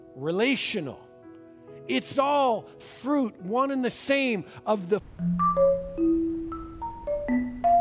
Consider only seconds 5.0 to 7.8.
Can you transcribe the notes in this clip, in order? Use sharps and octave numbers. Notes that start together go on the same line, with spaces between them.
F3
D6
C#5
E4
E6
A#5
D5
B3
F5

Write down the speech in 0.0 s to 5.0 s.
relational, it's all fruit, one and the same, of the